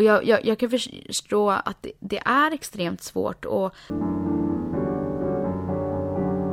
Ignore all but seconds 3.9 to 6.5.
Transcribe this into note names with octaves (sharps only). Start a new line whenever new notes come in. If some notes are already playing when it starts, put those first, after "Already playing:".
Already playing: F#2 E3 A3 D4
F#2
E3 A3 D4
E2
D3 G3 C#4 F#4
E2
D3 G3 C#4 F#4
F#2
D3 F#3 C#4 G4
F#2
D3 F#3 C#4 G4